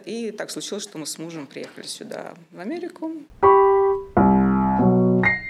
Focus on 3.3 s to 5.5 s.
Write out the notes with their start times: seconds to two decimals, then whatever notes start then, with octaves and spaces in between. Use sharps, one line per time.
3.43 G4 B5 C#6
4.17 C2
4.79 B2 F#3
5.23 A#6 C7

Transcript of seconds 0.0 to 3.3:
И так случилось, что мы с мужем приехали сюда, в Америку.